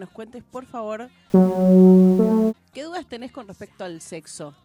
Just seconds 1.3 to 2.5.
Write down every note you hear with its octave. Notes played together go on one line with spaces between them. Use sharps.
F#3
A3